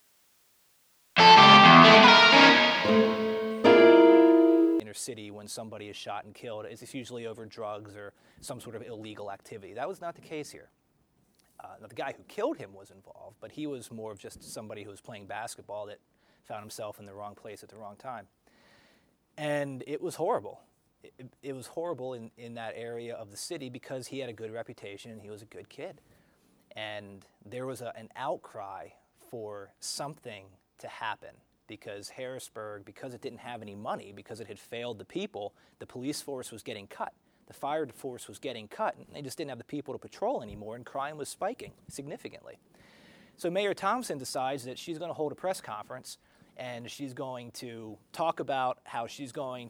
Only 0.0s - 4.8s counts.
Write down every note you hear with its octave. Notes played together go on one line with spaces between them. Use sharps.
F2 A4
C#2 G4
E2
G#3 A3
A#4 B4
C#4 D#4
A3 C5
E4 F4 G#4 A#4 D5 D#5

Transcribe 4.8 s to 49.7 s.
inner city, when somebody is shot and killed, it's usually over drugs or some sort of illegal activity. That was not the case here. Uh, the guy who killed him was involved, but he was more of just somebody who was playing basketball that found himself in the wrong place at the wrong time. And it was horrible. It, it was horrible in, in that area of the city because he had a good reputation and he was a good kid. And there was a, an outcry for something to happen because Harrisburg, because it didn't have any money, because it had failed the people, the police force was getting cut. The fire force was getting cut, and they just didn't have the people to patrol anymore, and crime was spiking significantly. So Mayor Thompson decides that she's going to hold a press conference and she's going to talk about how she's going